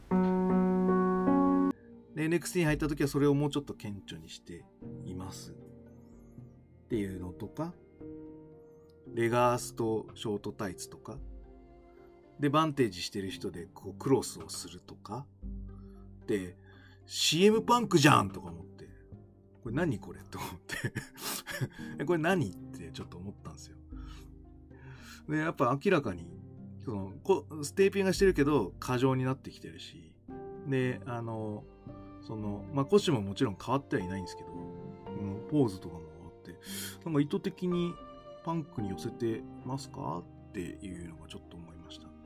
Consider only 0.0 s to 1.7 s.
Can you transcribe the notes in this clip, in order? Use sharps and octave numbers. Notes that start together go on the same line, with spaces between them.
F#3
F#3
F#4
C#4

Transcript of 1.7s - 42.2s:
で、NXT に入った時はそれをもうちょっと顕著にして います。っていうのとか、レガースとショートタイツとか、で、バンテージしてる人でこうクロスをするとか、で、CM パンクじゃんとか思って、これ何これと思って これ何ってちょっと思ったんですよ。で、やっぱ明らかに、その、こステーピングしてるけど、過剰になってきてるし、で、あの、その、まあ、腰ももちろん変わってはいないんですけど、ポーズとかもあって、なんか意図的にパンクに寄せてますかっていうのがちょっと思いました。